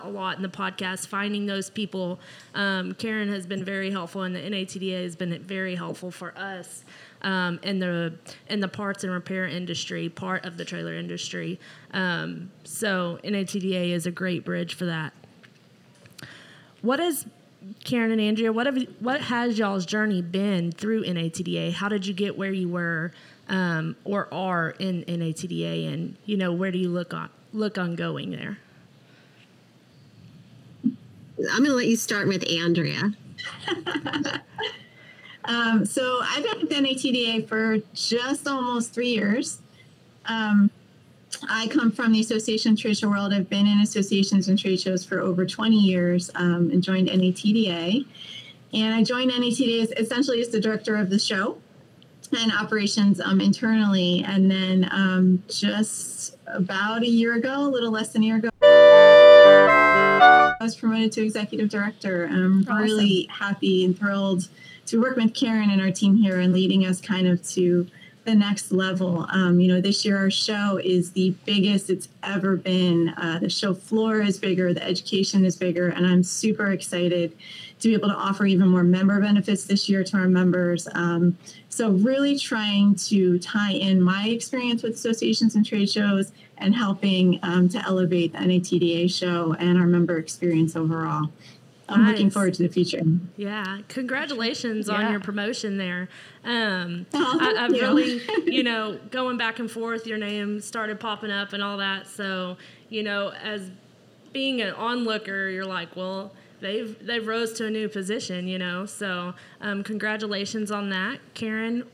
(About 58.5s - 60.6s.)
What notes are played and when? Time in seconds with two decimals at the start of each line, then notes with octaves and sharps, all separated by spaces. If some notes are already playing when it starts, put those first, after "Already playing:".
58.63 D2 B4 D5
58.89 D3 G3
59.15 D2
59.41 D3 G3
59.68 D2 C5 E5
59.94 D3 G3
60.20 D2 D5 F#5
60.38 D5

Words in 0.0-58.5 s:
a lot in the podcast, finding those people. Um, Karen has been very helpful, and the NATDA has been very helpful for us um, in the in the parts and repair industry, part of the trailer industry. Um, so NATDA is a great bridge for that. What is Karen and Andria? What have what has y'all's journey been through NATDA? How did you get where you were um, or are in NATDA, and you know where do you look on look on going there? I'm going to let you start with Andria. Um, so I've been with NATDA for just almost three years. Um, I come from the association trade show world. I've been in associations and trade shows for over 20 years um, and joined NATDA. And I joined NATDA as, essentially as the director of the show and operations um, internally. And then um, just about a year ago, a little less than a year ago,